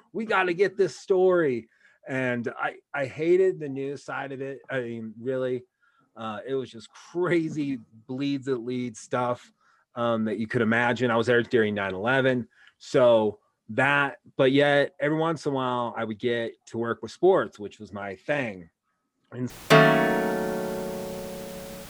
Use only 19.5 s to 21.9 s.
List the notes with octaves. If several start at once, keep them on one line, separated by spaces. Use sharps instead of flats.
D#3 F#3 A3 A#3 C#4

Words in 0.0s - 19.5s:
we got to get this story and i i hated the news side of it i mean really uh, it was just crazy bleeds that lead stuff um, that you could imagine. I was there during 9 11. So that, but yet every once in a while I would get to work with sports, which was my thing. And